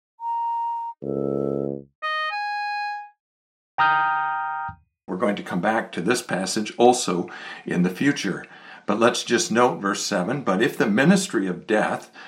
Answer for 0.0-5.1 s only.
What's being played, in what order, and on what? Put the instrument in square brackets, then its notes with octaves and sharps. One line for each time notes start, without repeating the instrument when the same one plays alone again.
[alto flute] A#5
[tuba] C#2 [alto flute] A4
[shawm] D#5
G#5
[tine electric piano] G5 A#5 D#6 F6 G6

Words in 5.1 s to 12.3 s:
We're going to come back to this passage also in the future. But let's just note verse 7 But if the ministry of death,